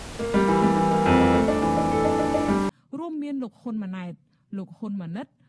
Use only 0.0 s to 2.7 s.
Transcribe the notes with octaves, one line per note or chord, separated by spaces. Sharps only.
A#3
G3
E3
G3
E3
A#3
F2
A#3
A3
D4
E3
D4
A4
D4
D4
D4
G3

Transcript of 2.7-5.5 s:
រួមមានលោកហ៊ុនម៉ាណែតលោកហ៊ុនម៉ាណិត